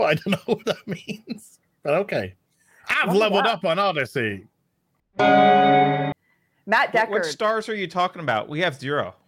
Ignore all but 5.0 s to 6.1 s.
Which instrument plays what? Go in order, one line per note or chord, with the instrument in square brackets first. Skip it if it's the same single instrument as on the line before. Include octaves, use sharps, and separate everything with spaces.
[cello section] D3 G3 C#4 [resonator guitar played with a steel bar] G#3 [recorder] F#5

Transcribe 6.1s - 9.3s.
Matt What, what stars are you talking about? We have zero.